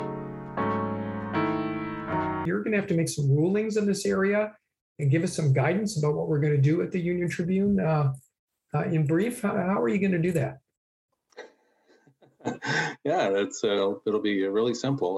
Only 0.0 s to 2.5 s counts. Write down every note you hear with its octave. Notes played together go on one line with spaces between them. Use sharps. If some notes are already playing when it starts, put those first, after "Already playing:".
Already playing: C#3 F#3 A3 D#4
G#2 F#3 A3 C#4
D#3 A3 E4
F#2 D#3 F#3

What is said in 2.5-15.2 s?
You're going to have to make some rulings in this area and give us some guidance about what we're going to do at the Union Tribune. Uh, uh, in brief, how, how, are you going to do that? yeah, it's uh, it'll be really simple.